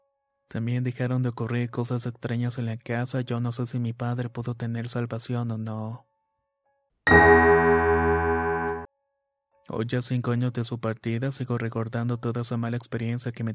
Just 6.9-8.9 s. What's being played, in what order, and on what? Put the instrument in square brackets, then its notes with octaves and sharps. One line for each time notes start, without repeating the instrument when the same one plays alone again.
[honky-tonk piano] E2 A#6